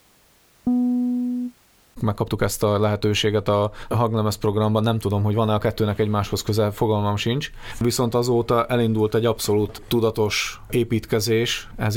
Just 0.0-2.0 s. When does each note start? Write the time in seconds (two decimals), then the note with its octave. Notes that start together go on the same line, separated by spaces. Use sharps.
0.67 B3